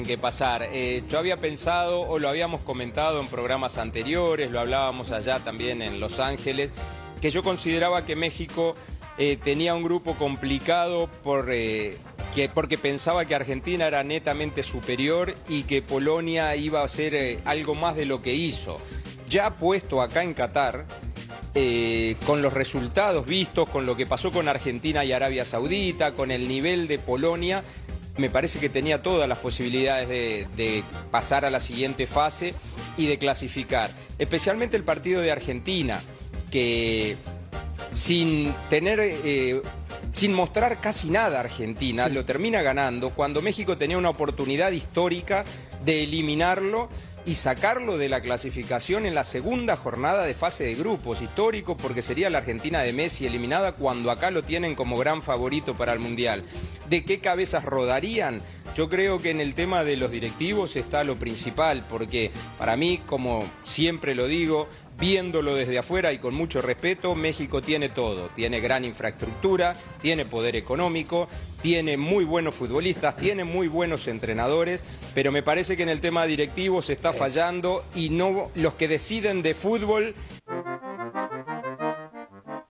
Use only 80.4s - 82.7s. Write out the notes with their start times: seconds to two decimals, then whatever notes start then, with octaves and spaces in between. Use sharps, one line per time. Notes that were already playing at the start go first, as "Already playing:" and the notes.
80.48 C3 F3 A4
80.65 C3 F4
80.81 G3 C4
80.97 A#2 F4
81.14 G3 C4 D#4 G4
81.30 C3 A4
81.47 D#3 A#4
81.50 A#3
81.63 C3 C5
81.79 D#3 A#3 D#4 D#5
81.96 D#3
82.12 A#3 D4
82.29 G2
82.45 D3 A3 C4 D#4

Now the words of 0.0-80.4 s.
que pasar. Eh, yo había pensado, o lo habíamos comentado en programas anteriores, lo hablábamos allá también en Los Ángeles, que yo consideraba que México eh, tenía un grupo complicado por... Eh, porque pensaba que Argentina era netamente superior y que Polonia iba a hacer eh, algo más de lo que hizo. Ya puesto acá en Qatar, eh, con los resultados vistos, con lo que pasó con Argentina y Arabia Saudita, con el nivel de Polonia, me parece que tenía todas las posibilidades de, pasar a la siguiente fase y de clasificar. Especialmente el partido de Argentina, que sin tener... Eh, sin mostrar casi nada a Argentina, lo termina ganando cuando México tenía una oportunidad histórica de eliminarlo y sacarlo de la clasificación en la segunda jornada de fase de grupos, histórico porque sería la Argentina de Messi eliminada cuando acá lo tienen como gran favorito para el Mundial. ¿De qué cabezas rodarían? Yo creo que en el tema de los directivos está lo principal, porque para mí, como siempre lo digo, viéndolo desde afuera y con mucho respeto, México tiene todo. Tiene gran infraestructura, tiene poder económico, tiene muy buenos futbolistas, tiene muy buenos entrenadores, pero me parece que en el tema directivo se está fallando y no los que deciden de fútbol